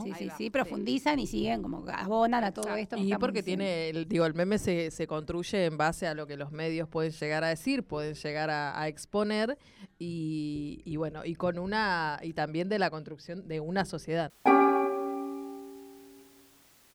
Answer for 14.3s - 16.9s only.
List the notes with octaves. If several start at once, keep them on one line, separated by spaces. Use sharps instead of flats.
C#4 G4 G5 G#5